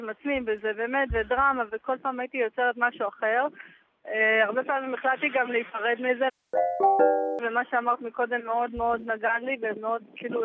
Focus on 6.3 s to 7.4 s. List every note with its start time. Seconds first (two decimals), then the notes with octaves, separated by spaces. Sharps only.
6.53 C5 D#5 F5
6.80 G4 G5
6.99 D#4 B4 D5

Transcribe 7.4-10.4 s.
ומה שאמרת מקודם מאוד מאוד נגע לי, ומאוד כאילו